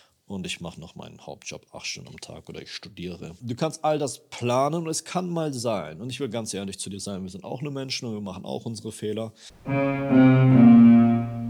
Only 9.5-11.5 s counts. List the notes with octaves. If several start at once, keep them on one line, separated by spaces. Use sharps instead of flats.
C#3
C3
A#2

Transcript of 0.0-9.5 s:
und ich mache noch meinen Hauptjob acht Stunden am Tag oder ich studiere. Du kannst all das planen und es kann mal sein. Und ich will ganz ehrlich zu dir sein, wir sind auch nur Menschen und wir machen auch unsere Fehler.